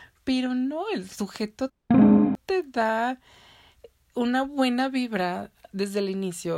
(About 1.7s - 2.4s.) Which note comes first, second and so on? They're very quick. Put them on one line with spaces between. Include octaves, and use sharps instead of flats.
A#3 C4 G#3 D4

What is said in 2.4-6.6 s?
te da una buena vibra desde el inicio,